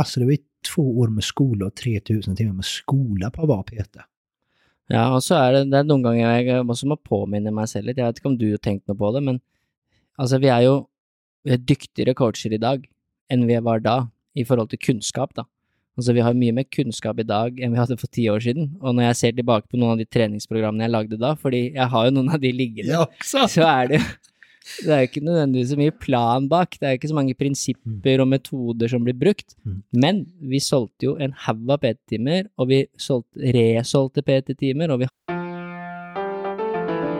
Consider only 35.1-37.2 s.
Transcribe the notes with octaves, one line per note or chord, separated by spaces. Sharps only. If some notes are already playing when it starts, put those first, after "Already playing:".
F3 F4
G3 G4
G3 G4
A3 A4
F3 F4
E3 E4
D3 D4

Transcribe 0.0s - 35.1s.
Så det var två år med skola och 3000 timmar med skola på att vara PT. Ja, og så er det, det er noen ganger jeg også må påminne meg selv litt, jeg vet ikke om du har tenkt noe på det, men altså vi er jo vi er dyktigere coacher i dag enn vi var da, i forhold til kunnskap, da. Altså vi har mye mer kunnskap i dag enn vi hadde for ti år siden, og når jeg ser tilbake på noen av de treningsprogrammene jeg lagde da, fordi jeg har jo noen av de liggende, Ja, så er det det er ikke nødvendigvis så mye plan bak, det er ikke så mange prinsipper og metoder som blir brukt, Mm. men vi solgte jo en haug av PT-timer, og vi solgte, resolgte PT-timer, og vi